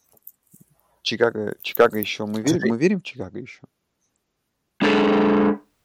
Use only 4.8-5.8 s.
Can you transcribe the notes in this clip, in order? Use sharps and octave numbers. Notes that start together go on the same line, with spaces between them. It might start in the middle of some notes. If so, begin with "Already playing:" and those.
G#3 D4 G#4 A4